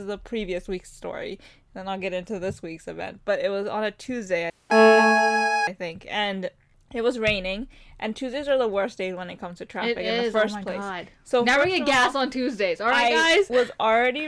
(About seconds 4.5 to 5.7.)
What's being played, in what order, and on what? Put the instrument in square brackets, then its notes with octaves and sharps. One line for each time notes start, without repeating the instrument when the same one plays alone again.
[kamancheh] A3 [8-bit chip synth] G#5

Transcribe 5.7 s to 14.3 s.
I think, and it was raining. And Tuesdays are the worst days when it comes to traffic it in is. the first oh my place. god. So Never first get gas all, on Tuesdays. All right, I guys. was already